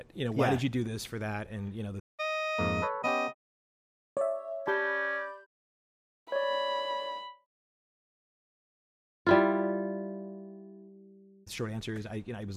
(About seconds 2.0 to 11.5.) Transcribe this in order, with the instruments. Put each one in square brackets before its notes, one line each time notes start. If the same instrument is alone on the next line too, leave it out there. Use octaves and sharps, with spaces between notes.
[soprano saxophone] D#5
[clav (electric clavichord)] F2 G#2 A#3
A4 B4 C#5
[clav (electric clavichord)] B3 C#4 G4 [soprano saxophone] D#5
[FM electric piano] C#5 E5 [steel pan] D5
[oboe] C#4 [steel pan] G4 A5 [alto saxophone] D5 [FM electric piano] B5 G6
[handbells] C#5 D5 [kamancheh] B5
[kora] G3 E4 F4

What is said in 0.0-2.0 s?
it. You know, why Yeah. did you do this for that? And you know, the